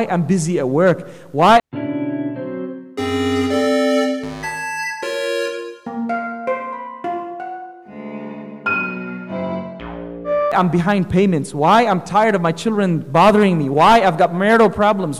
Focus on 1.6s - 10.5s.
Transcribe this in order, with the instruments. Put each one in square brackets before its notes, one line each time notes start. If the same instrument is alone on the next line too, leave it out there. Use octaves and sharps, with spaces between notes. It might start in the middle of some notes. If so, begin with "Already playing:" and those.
[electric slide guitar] B2 D3 C#4 D4 E4
F#3 C4 C5
[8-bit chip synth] F#2 C4 G#4
C4 A4 D5
G#1
A5 G#6 B6
F4 A#4 C#5
[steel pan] A#3
F5
C5
B5
F4
F#5
[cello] D2 G#3
[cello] B2 F#3 [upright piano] F6 D#7
[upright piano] F#1 [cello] E4 C5
[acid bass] A#1
[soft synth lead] D5